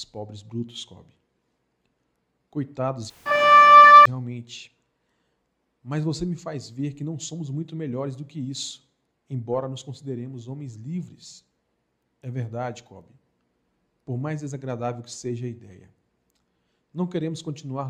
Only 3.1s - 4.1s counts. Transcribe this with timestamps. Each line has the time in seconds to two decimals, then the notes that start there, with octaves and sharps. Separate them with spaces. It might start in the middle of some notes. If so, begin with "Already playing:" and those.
3.29 D5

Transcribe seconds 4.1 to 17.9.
realmente. Mas você me faz ver que não somos muito melhores do que isso, embora nos consideremos homens livres. É verdade, Cobb. Por mais desagradável que seja a ideia. Não queremos continuar